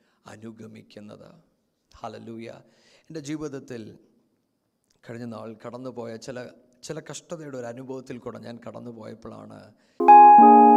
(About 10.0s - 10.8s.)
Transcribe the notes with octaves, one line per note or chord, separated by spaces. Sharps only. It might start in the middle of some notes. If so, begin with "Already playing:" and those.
Already playing: C4 F4 G#4
G#5
A#3 D4 G#4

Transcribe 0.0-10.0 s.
അനുഗമിക്കുന്നത്. ഹലലൂയ എന്റെ ജീവിതത്തിൽ കഴിഞ്ഞ നാൾ കടന്നുപോയ ചില ചില കഷ്ടതയുടെ ഒരു അനുഭവത്തിൽ കൂടെ ഞാൻ കടന്നു പോയപ്പോഴാണ്